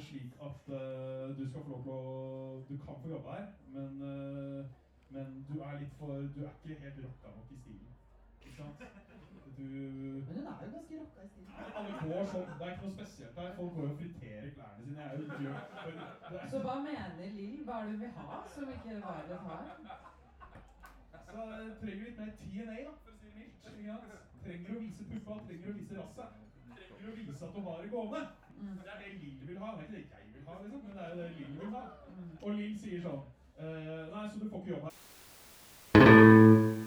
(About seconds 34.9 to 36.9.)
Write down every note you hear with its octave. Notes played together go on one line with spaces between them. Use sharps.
G#2
C3
A2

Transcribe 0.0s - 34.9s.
slik at uh, du skal få lov til å, du kan få jobbe her, men, øh, men du er litt for, du er ikke helt rocka nok i stilen. Ikke sant? Du, Men hun er jo ganske rocka i stilen. alle går sånn, det er ikke noe spesielt her. Folk går jo og friterer klærne sine. Jeg er jo død. Så hva mener Lill? Hva er det hun vil ha, som ikke Violet har? Så jeg trenger litt mer TNA, da, for å si det mildt. Trenger å vise puppa, trenger å vise rasset. Trenger å vise at du har det gående. Mm. Det er det Lill vil ha. Det er ikke det jeg vil ha, liksom, men det er jo det Lill vil ha. Og Lill sier sånn eh, Nei, så du får ikke jobb